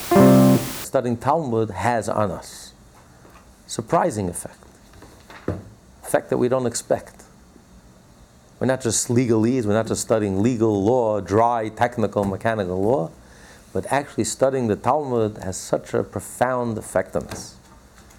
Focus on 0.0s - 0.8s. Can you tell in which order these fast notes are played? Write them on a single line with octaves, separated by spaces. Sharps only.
F4 G3 C3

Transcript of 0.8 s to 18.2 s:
studying Talmud has on us surprising effect, effect that we don't expect. We're not just legalese, we're not just studying legal law, dry, technical, mechanical law, but actually studying the Talmud has such a profound effect on us.